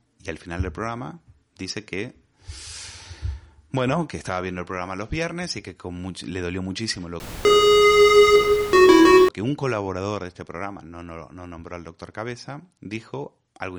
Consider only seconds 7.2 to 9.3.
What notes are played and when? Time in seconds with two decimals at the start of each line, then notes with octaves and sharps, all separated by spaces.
7.45 G#4
8.73 F#4
8.89 E4
9.05 F#4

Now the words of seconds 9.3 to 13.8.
que un colaborador de este programa, no, no, no nombró al doctor Cabeza, dijo algo